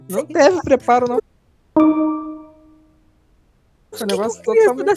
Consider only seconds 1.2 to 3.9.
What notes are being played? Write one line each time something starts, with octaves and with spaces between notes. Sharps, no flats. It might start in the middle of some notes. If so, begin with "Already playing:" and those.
D#4 D6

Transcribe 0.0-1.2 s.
Não teve preparo, não.